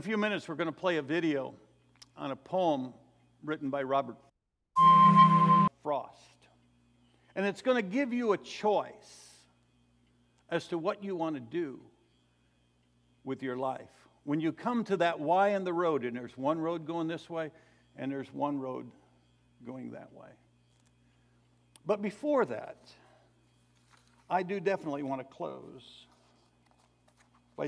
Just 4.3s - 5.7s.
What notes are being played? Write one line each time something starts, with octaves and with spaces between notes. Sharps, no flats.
E3 G3 C6